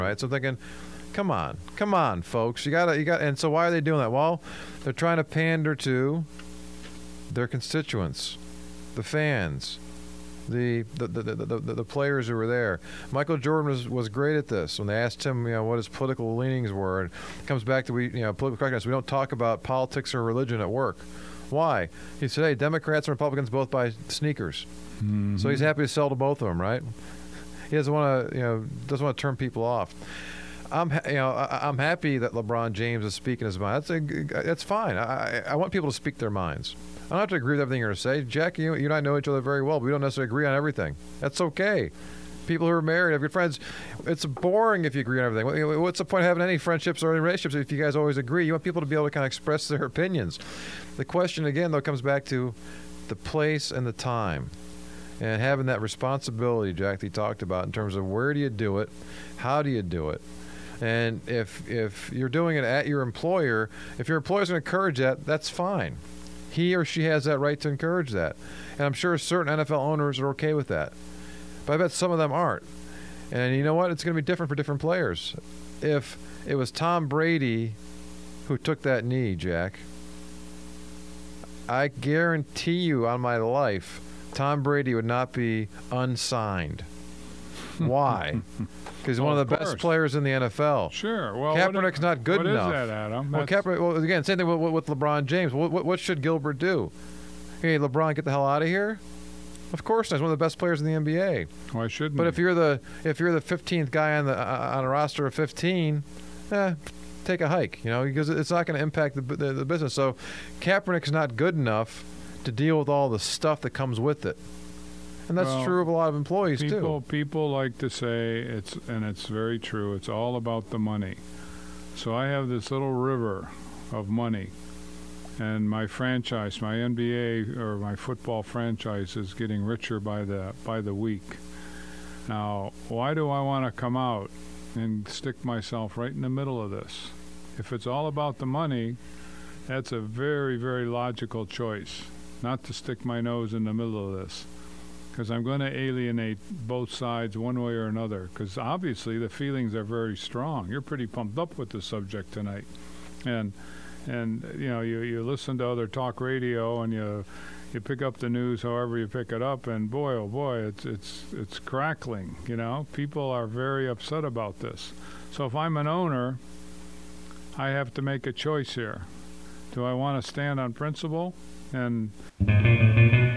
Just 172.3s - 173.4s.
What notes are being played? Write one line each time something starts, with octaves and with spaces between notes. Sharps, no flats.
G2
G#2
A#2
A2
A#2
B2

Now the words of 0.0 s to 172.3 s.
right. right. So I'm thinking, come on, come on, folks, you got to you got. And so why are they doing that? Well, they're trying to pander to their constituents, the fans, the the, the, the, the, the players who were there. Michael Jordan was, was great at this. When they asked him, you know, what his political leanings were, and it comes back to we, you know, political correctness. We don't talk about politics or religion at work. Why? He said, hey, Democrats and Republicans both buy sneakers, Mhm. so he's happy to sell to both of them, right? He doesn't want to, you know, doesn't want to turn people off. I'm, you know, I, I'm happy that LeBron James is speaking his mind. That's a, that's fine. I, I- I want people to speak their minds. I don't have to agree with everything you're going to say. Jack, you, you and I know each other very well, but we don't necessarily agree on everything. That's okay. People who are married have good friends. It's boring if you agree on everything. What's the point of having any friendships or any relationships if you guys always agree? You want people to be able to kind of express their opinions. The question, again, though, comes back to the place and the time and having that responsibility, Jack, that you talked about in terms of where do you do it, how do you do it, and if if you're doing it at your employer, if your employer's going to encourage that, that's fine. He or she has that right to encourage that, and I'm sure certain NFL owners are okay with that, but I bet some of them aren't. And you know what? It's going to be different for different players. If it was Tom Brady who took that knee, Jack, I guarantee you on my life, Tom Brady would not be unsigned. Why? Because he's Well, one of of the best players in the NFL. Sure. Well, Kaepernick's what, not good what enough. is that, Adam? Well, That's- Kaepernick, well, again, same thing with, with LeBron James. What, what, what should Gilbert do? Hey, LeBron, get the hell out of here. Of course, he's one of the best players in the NBA. Why shouldn't? But he? if you're the if you're the 15th guy on the uh, on a roster of 15, eh, take a hike. You know, because it's not going to impact the, the the business. So, Kaepernick's not good enough to deal with all the stuff that comes with it, and that's Well, true of a lot of employees people too. people like to say it's and it's very true. It's all about the money. So I have this little river of money, and my franchise, my NBA or my football franchise, is getting richer by the by the week. Now, why do I want to come out and stick myself right in the middle of this? If it's all about the money, that's a very very logical choice. Not to stick my nose in the middle of this because I'm going to alienate both sides one way or another. Because obviously the feelings are very strong. You're pretty pumped up with the subject tonight, and and you know you you listen to other talk radio and you you pick up the news however you pick it up, and boy oh boy it's it's it's crackling. You know people are very upset about this. So if I'm an owner, I have to make a choice here. Do I want to stand on principle and